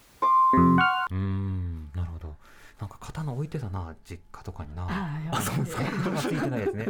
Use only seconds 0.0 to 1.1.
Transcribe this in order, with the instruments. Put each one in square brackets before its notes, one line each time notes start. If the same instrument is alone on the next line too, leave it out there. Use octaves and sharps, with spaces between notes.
[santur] C6 D6
[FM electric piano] F2 C3
F#5 C#6 F6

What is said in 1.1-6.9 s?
うんなるほど。なんか刀置いてたな実家とかにな。ああ、そうですか刀がついてないですね。